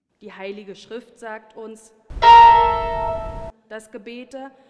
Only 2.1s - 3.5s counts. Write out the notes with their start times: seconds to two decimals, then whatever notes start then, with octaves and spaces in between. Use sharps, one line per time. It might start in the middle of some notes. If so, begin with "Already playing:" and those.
2.22 A4 A#4 E5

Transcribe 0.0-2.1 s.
Die Heilige Schrift sagt uns,